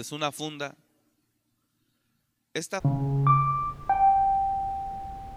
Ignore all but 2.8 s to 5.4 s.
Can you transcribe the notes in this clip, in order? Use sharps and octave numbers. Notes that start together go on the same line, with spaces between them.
C#3
D6
G5